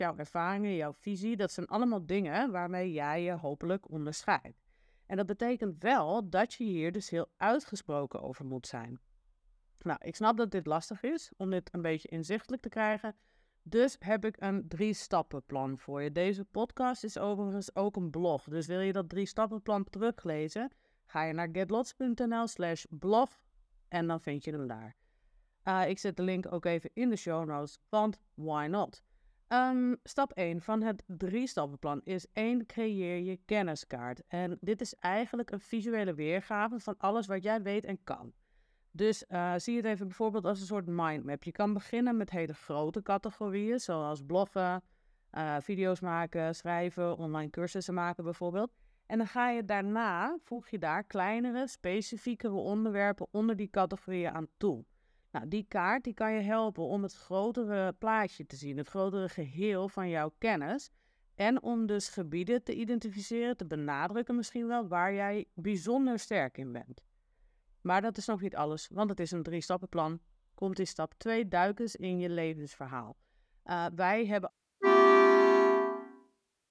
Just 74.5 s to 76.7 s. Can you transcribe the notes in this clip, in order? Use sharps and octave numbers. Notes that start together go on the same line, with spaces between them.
A3 B3 C#4 F4 G4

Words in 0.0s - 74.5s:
jouw ervaringen, jouw visie, dat zijn allemaal dingen waarmee jij je hopelijk onderscheidt. En dat betekent wel dat je hier dus heel uitgesproken over moet zijn. Nou, ik snap dat dit lastig is om dit een beetje inzichtelijk te krijgen. Dus heb ik een drie-stappenplan voor je. Deze podcast is overigens ook een blog. Dus wil je dat drie-stappenplan teruglezen? Ga je naar getlots.nl slash blog en dan vind je hem daar. Uh, ik zet de link ook even in de show notes, want why not? Um, stap 1 van het drie-stappenplan is 1. Creëer je kenniskaart. En dit is eigenlijk een visuele weergave van alles wat jij weet en kan. Dus uh, zie het even bijvoorbeeld als een soort mindmap. Je kan beginnen met hele grote categorieën, zoals bloggen, uh, video's maken, schrijven, online cursussen maken bijvoorbeeld. En dan ga je daarna, voeg je daar kleinere, specifiekere onderwerpen onder die categorieën aan toe. Nou, die kaart die kan je helpen om het grotere plaatje te zien, het grotere geheel van jouw kennis. En om dus gebieden te identificeren, te benadrukken misschien wel, waar jij bijzonder sterk in bent. Maar dat is nog niet alles, want het is een drie-stappenplan. Komt in stap 2 duik eens in je levensverhaal. Uh, wij hebben